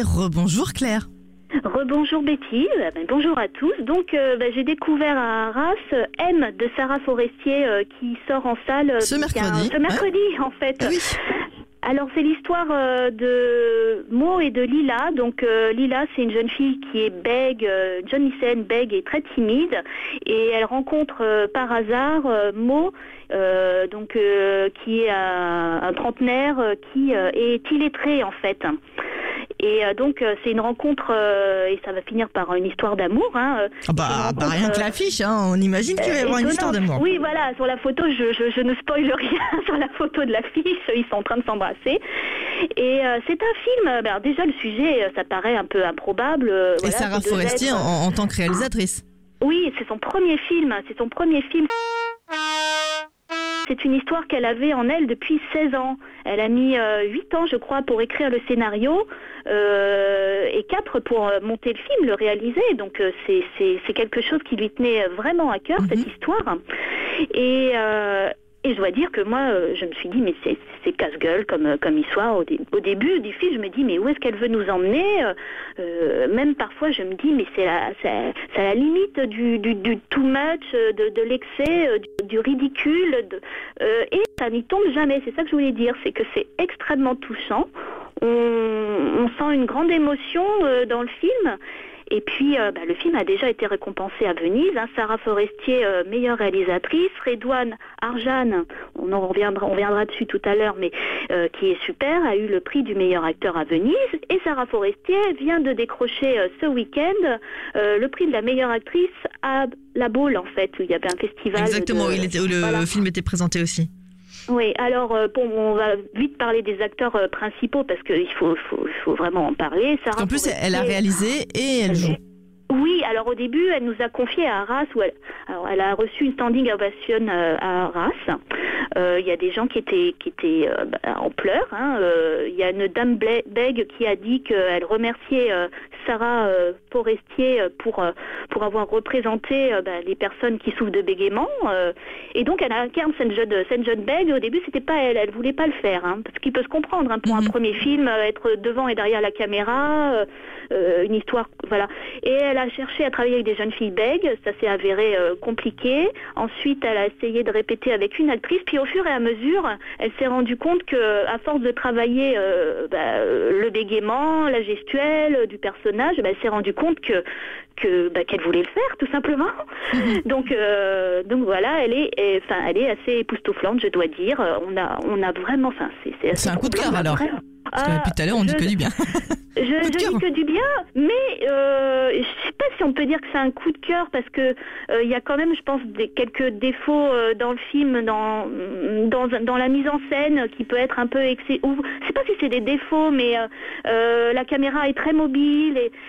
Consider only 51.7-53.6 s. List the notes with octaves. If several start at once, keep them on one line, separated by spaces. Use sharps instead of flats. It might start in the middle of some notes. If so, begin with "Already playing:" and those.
Already playing: A#4
D#4
E4